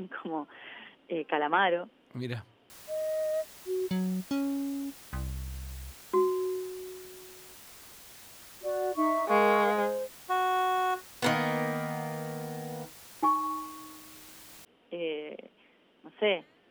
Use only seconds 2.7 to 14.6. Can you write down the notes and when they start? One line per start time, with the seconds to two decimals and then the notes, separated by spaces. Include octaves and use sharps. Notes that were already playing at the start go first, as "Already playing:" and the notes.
2.89 D#5
3.66 F#4
3.91 F#3
4.31 C#4
5.13 C2
6.13 F#4
8.63 F#4 D5
8.96 D#4 E5 C#6
9.29 G#3 A#4 F5 C#6
9.70 C5
10.29 F#4
11.22 D#3 A#3 B3
13.23 D#4 G#5 C#6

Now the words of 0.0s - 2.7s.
como eh, Calamaro, Mira.